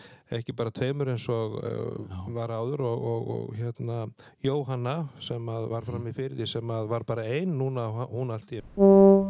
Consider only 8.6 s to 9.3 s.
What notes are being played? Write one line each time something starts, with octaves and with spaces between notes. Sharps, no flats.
G3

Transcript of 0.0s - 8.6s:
ekki bara tveimur eins og uh, var áður og, og, og hérna Jóhanna sem var fram í fyrir því sem var bara einn, núna hún allt í